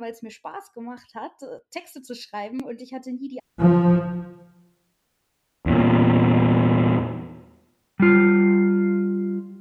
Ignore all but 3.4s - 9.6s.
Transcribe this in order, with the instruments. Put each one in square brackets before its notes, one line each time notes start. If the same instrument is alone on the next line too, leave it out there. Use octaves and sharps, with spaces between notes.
[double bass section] F3
[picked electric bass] E2 A#2
[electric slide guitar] G3 F4